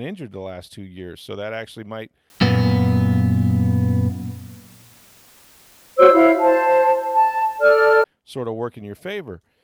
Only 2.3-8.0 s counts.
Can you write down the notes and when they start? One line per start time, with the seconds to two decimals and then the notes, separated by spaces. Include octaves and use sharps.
2.41 F#2 A#2 B3
5.98 F#4 C5 C#5 E6
6.13 E4 F5
6.40 C5 A5
7.15 A5
7.61 A4 D5 F6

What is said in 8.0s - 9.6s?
sort of work in your favor.